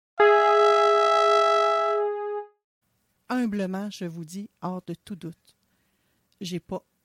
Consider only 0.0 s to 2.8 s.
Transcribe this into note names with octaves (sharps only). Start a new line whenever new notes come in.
G#4 E5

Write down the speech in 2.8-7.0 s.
humblement, je vous dis, hors de tout doute, j'ai pas